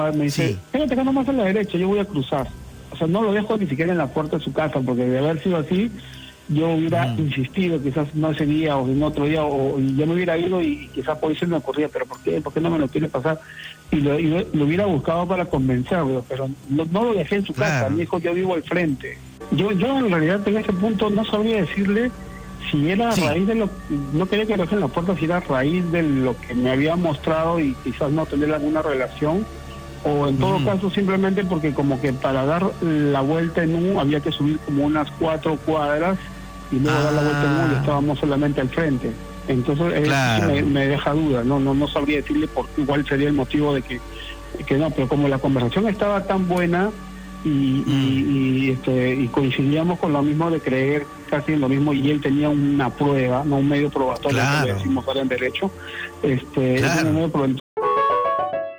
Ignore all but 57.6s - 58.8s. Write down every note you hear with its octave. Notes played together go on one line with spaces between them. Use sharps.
A4
G#4 B4 C#6
A4 C#5
B4 D5
C#5 E5
D5 F#5
C#5 E5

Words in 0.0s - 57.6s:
me dice, espérate que nomás a la derecha, yo voy a cruzar. O sea, no lo dejo ni siquiera en la puerta de su casa, porque de haber sido así, yo hubiera mm. insistido, quizás no ese día o en otro día, o, yo me hubiera ido y quizás por eso me ocurría, pero ¿por qué? ¿Por qué no me lo quiere pasar? Y lo, hubiera buscado para convencerlo, pero no, lo dejé en su casa, me dijo, yo vivo al frente. Yo, yo en realidad en ese punto no sabría decirle si era a raíz de lo no quería que lo en la puerta si era a raíz de lo que me había mostrado y quizás no tener alguna relación o en todo caso simplemente porque como que para dar la vuelta en U había que subir como unas cuatro cuadras y luego dar la vuelta U y ah. estábamos solamente al frente. Entonces me, me, deja duda no no no sabría decirle por igual sería el motivo de que que no pero como la conversación estaba tan buena y, y, este, y coincidíamos con lo mismo de creer casi en lo mismo y él tenía una prueba, no un medio probatorio, claro. decimos ahora en derecho. Este, claro.